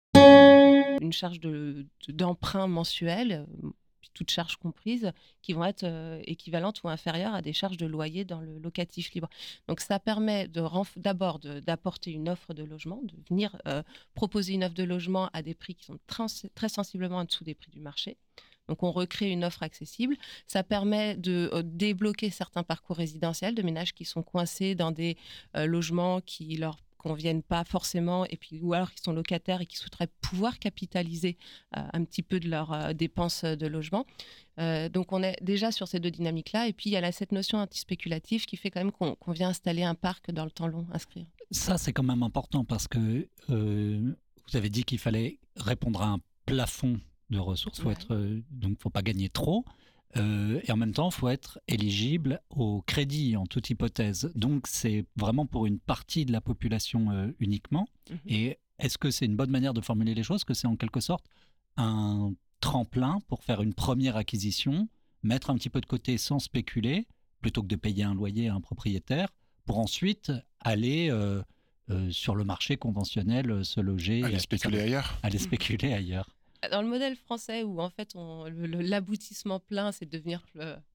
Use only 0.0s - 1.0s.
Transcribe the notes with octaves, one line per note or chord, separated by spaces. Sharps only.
C#4